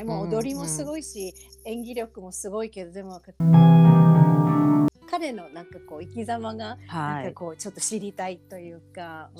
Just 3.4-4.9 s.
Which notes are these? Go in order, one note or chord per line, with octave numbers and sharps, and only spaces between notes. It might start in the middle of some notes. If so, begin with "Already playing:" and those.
Already playing: E3 C4
C3 G#5
D#3 G3 A#3
D3
F#3 A3 D4